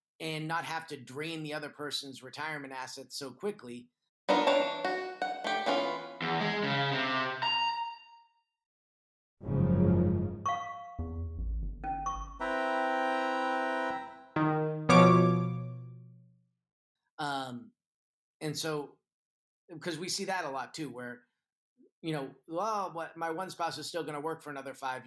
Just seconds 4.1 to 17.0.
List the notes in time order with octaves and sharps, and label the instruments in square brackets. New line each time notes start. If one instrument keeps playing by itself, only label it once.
[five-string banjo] B3 D4 D#4 F4 A#4
E3 D4 C#5 A5
F#4
F#5
A3 G4
E3 B3 C#4 F4
[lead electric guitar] E2
G#3
C#3
C3
A#5
[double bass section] F#1 G#2 C#3 F3 G#3
[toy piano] F5 C#6
[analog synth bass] E2
A1
G1
[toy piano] C#4
C#6
[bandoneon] C4 E4 B4 E5 G5 A#5
[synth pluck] D#3
B2 F3 C#5 D6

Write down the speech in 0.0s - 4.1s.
and not have to drain the other person's retirement assets so quickly.